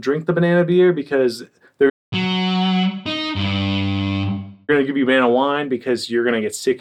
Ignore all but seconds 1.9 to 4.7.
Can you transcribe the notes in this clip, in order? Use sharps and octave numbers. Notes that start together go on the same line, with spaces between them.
F#3
D#4
G2